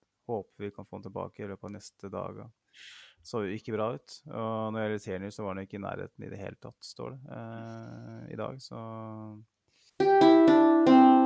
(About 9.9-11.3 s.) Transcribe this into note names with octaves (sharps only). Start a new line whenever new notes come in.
G4
E4
D4
C4